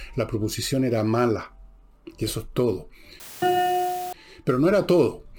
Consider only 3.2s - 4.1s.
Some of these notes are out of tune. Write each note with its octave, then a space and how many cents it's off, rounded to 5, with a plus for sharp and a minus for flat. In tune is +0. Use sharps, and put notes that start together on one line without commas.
F#4 -40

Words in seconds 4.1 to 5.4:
Pero no era todo.